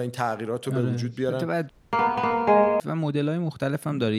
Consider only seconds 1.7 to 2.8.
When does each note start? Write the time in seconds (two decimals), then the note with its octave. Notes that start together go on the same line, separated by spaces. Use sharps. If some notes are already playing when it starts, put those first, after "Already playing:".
1.93 A#3
1.99 B3
2.17 B3
2.23 A#3
2.47 G#3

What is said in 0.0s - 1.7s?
این تغییرات رو به آره. وجود بیارن.